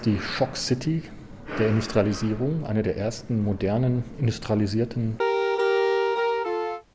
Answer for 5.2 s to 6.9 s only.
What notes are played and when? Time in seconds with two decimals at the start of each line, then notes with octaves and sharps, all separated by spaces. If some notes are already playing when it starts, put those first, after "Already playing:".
Already playing: G4 A#4
5.57 G4 A#4
6.16 G4 A#4
6.45 F4 A4